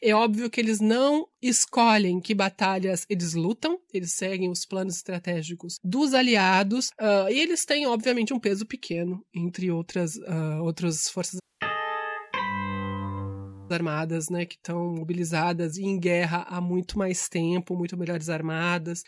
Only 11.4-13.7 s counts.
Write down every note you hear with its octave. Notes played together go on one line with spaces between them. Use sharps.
G#4 A4 D#5
G2 C5 B5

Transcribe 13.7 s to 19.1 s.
armadas, né, que estão mobilizadas e em guerra há muito mais tempo, muito melhores armadas,